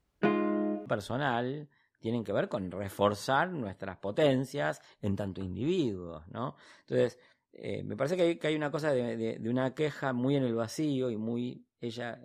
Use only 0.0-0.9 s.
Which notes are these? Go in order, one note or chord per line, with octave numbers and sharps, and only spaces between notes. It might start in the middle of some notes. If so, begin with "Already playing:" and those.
G#3 D#4 F4